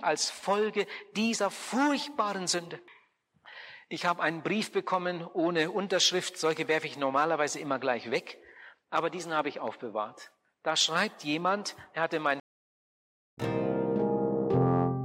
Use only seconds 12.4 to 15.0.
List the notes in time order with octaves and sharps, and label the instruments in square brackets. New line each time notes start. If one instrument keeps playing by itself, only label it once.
[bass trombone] C2 [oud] A#2 D#3 F3
[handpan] G#3 G#4
[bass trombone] F2 [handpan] C3 G4